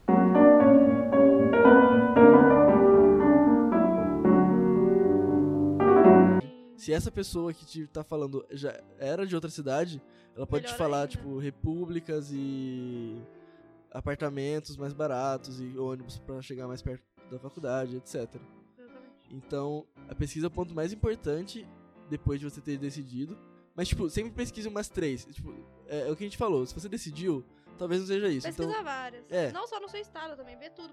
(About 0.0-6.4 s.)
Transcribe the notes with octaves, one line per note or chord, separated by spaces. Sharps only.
F#3 A#3 F#4
A#3 D4 D5
A#2 C#4 C#5
A#2
G3 C#4 C#5
A#2
A#4
A#3 B3 B4
A#2
D3 A#3 A#4
B3 B4
D2
D4 D5
G3 A#3 G4
D2
C#3 D4
A#3
F#3 E4
D2
D3 F#3 F#4
A#3
G3
G2
D3
G2
A#3 G4
F#4
E4
G2 F#3 F#4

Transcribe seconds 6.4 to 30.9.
Sim. Se essa pessoa que te tá falando já era de outra cidade, ela pode te Melhor falar, ainda. tipo, repúblicas e apartamentos mais baratos e ônibus pra chegar mais perto da faculdade, etc. Exatamente. Então, a pesquisa é o ponto mais importante depois de você ter decidido. Mas, tipo, sempre pesquise umas três. Tipo, é, é o que a gente falou. Se você decidiu, talvez não seja isso. Pesquisar Então, várias. é. Não só no seu estado também, vê tudo.